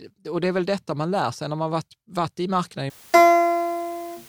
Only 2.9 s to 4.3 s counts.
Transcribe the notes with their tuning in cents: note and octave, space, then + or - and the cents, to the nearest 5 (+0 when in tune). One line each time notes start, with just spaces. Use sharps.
F4 -35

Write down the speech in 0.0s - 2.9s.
och det är väl detta man lär sig när man varit, varit i marknaden i